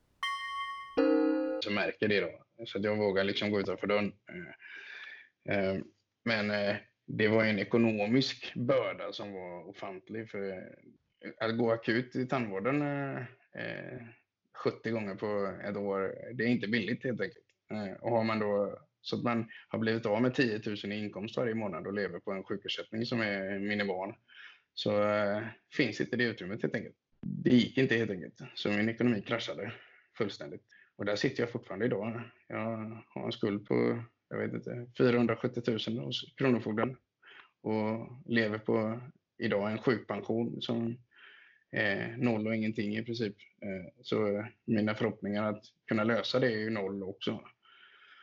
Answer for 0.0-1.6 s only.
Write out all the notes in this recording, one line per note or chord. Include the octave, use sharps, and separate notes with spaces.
C#6 A#6 C7 G7
C#4 D#4 A#4 C5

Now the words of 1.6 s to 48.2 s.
som märker det då. Så att jag vågar liksom gå utanför dörren. Eh, eh, men eh, det var en ekonomisk börda som var ofantlig. För att gå akut i tandvården 70 gånger på ett år, det är inte billigt helt enkelt. Och har man då så att man har blivit av med 10 000 i inkomst varje månad och lever på en sjukersättning som är minimal så eh, finns inte det utrymmet helt enkelt det gick inte helt enkelt. Så min ekonomi kraschade fullständigt. Och där sitter jag fortfarande idag. Jag har en skuld på jag vet inte, 470 000 hos Kronofogden och lever på idag en sjukpension som är noll och ingenting i princip. Eh, så eh, mina förhoppningar att kunna lösa det är ju noll också.